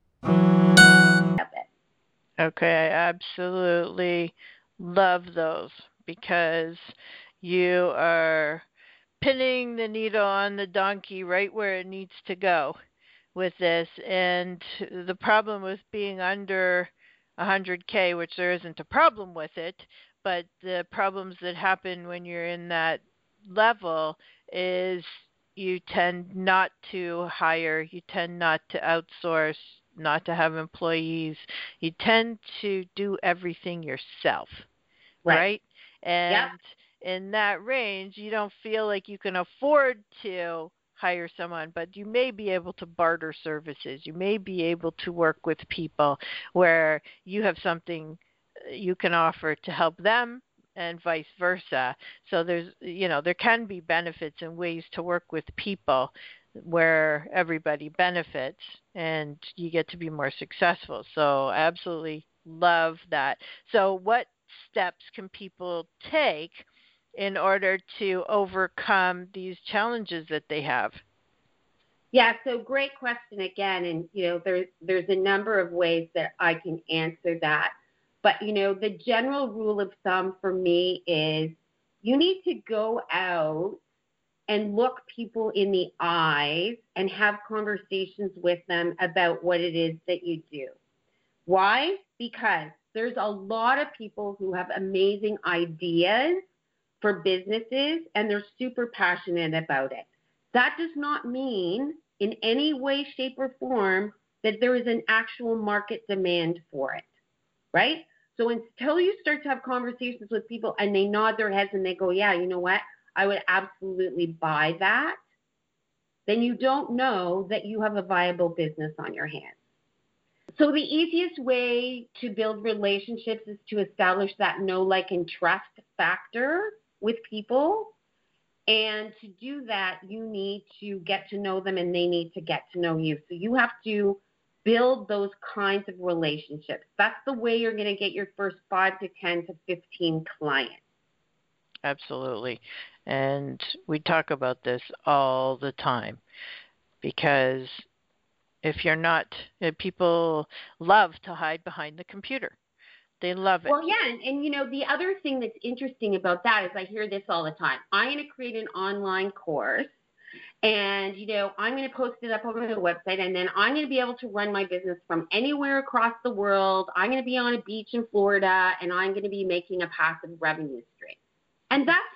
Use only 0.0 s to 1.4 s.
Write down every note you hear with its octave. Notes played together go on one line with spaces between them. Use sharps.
E3 F#3
F#5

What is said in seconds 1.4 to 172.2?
of it. Okay, I absolutely love those because you are pinning the needle on the donkey right where it needs to go with this. And the problem with being under 100K, which there isn't a problem with it, but the problems that happen when you're in that level is you tend not to hire, you tend not to outsource, not to have employees. You tend to do everything yourself. Right. right? And yep. in that range, you don't feel like you can afford to hire someone, but you may be able to barter services. You may be able to work with people where you have something you can offer to help them and vice versa. So there's you know there can be benefits and ways to work with people where everybody benefits and you get to be more successful. So I absolutely love that. So, what steps can people take in order to overcome these challenges that they have? Yeah, so great question again, and you know there's there's a number of ways that I can answer that, but you know the general rule of thumb for me is you need to go out and look people in the eyes and have conversations with them about what it is that you do. Why? Because there's a lot of people who have amazing ideas for businesses and they're super passionate about it. That does not mean in any way, shape, or form that there is an actual market demand for it, right? So until you start to have conversations with people and they nod their heads and they go, yeah, you know what? I would absolutely buy that, then you don't know that you have a viable business on your hands. So the easiest way to build relationships is to establish that know, like, and trust factor with people. And to do that, you need to get to know them and they need to get to know you. So you have to build those kinds of relationships. That's the way you're going to get your first 5 to 10 to 15 clients. Absolutely. And we talk about this all the time because if you're not, people love to hide behind the computer. They love it. Well, yeah, and, and you know the other thing that's interesting about that is I hear this all the time. I'm going to create an online course, and you know I'm going to post it up on my website, and then I'm going to be able to run my business from anywhere across the world. I'm going to be on a beach in Florida, and I'm going to be making a passive revenue stream. And that's